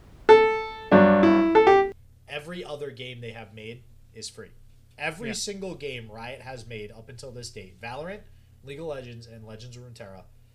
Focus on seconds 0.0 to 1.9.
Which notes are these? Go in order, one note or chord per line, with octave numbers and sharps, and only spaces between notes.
A4
G2 F#3 D4
E4
A4
G4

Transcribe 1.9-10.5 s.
Every other game they have made is free. Every Yeah. single game Riot has made up until this date, Valorant, League of Legends, and Legends of Runeterra,